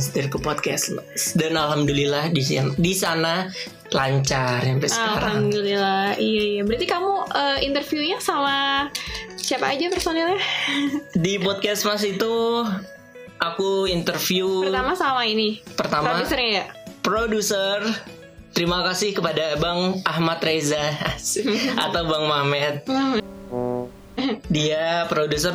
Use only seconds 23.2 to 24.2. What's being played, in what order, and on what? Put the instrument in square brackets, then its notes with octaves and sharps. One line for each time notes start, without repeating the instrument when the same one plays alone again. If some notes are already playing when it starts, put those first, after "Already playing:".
Already playing: [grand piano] G3 C#4
[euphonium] B2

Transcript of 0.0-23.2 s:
setir ke podcast. Dan alhamdulillah di di sana lancar sampai sekarang. Alhamdulillah. Iya iya. Berarti kamu eh, interviewnya sama siapa aja personilnya? Di podcast mas itu aku interview pertama sama ini. Pertama produsernya ya? Produser terima kasih kepada Bang Ahmad Reza atau Bang Mamet.